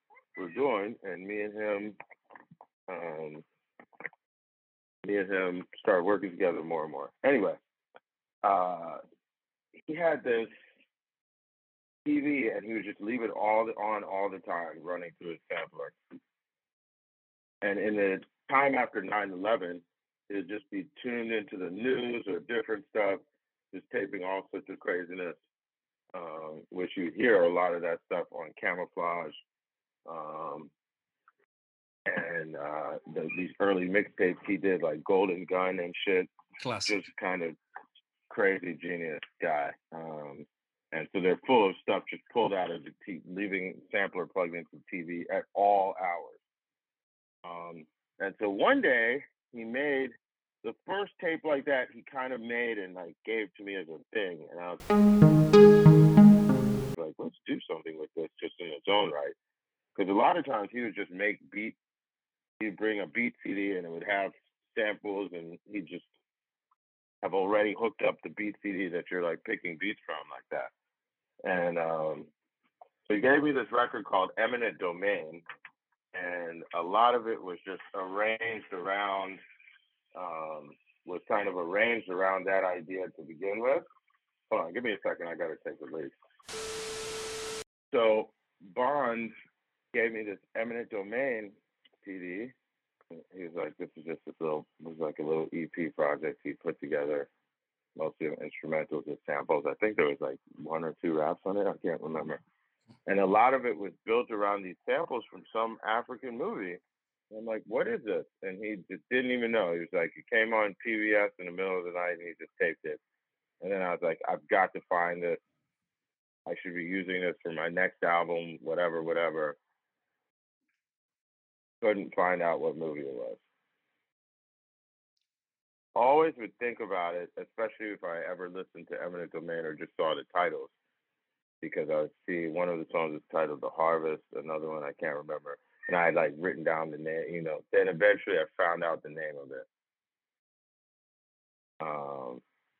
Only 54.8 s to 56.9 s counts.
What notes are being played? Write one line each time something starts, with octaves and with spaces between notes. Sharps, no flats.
G#3
D#3
G#3 G#4
D#3
G#3
C3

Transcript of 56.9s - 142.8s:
like, let's do something with this just in its own right. Because a lot of times he would just make beat. He'd bring a beat CD and it would have samples, and he'd just have already hooked up the beat CD that you're like picking beats from like that. And um, so he gave me this record called Eminent Domain, and a lot of it was just arranged around, um, was kind of arranged around that idea to begin with. Hold on, give me a second. I got to take a leak. So Bond gave me this Eminent Domain CD. He was like, "This is just this little, it was like a little EP project he put together, mostly instrumentals and samples. I think there was like one or two raps on it. I can't remember." And a lot of it was built around these samples from some African movie. I'm like, what is this? And he just didn't even know. He was like, it came on PBS in the middle of the night and he just taped it. And then I was like, I've got to find this. I should be using this for my next album, whatever, whatever. Couldn't find out what movie it was. Always would think about it, especially if I ever listened to Eminent Domain or just saw the titles because I would see one of the songs is titled The Harvest, another one I can't remember. And I had like written down the name, you know, then eventually I found out the name of it. Um,